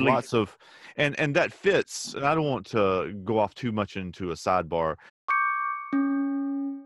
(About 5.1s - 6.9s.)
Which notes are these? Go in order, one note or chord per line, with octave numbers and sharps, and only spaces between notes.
C#6 D6 G6 C#7
C#4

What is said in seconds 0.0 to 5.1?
lots of, and and that fits. And I don't want to go off too much into a sidebar,